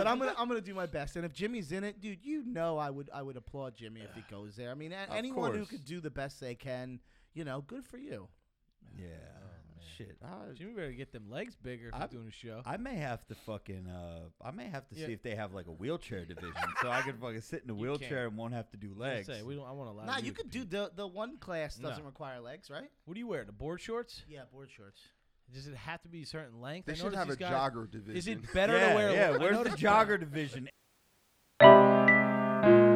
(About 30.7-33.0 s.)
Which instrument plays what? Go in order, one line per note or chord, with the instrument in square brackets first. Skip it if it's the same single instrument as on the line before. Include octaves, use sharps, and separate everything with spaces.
[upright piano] C3 G#3 G4 [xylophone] D5 E5 B5
[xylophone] B6
[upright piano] A#2 G#3